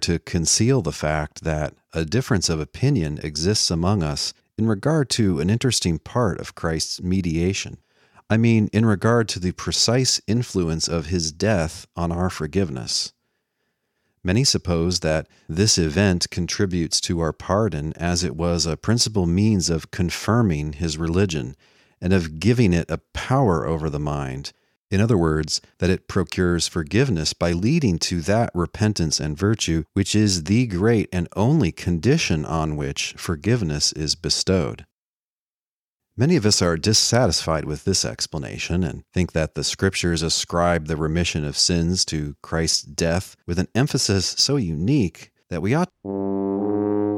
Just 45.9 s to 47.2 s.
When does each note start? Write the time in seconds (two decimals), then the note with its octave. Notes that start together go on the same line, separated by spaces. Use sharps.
46.05 G2
46.58 G#2